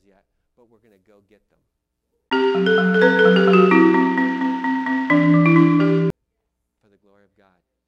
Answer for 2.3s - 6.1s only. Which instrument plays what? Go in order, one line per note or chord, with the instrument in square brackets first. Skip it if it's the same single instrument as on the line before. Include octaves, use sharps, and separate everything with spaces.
[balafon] C4 G4
F#3
A4
F#3
A4
C4 B4
A4
F#3
G4
F#3
F#4
C4 E4
C4
C4
C4
C4
C4
E3 D4
E3
E4
D4
E3 G4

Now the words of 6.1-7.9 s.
for the glory of God.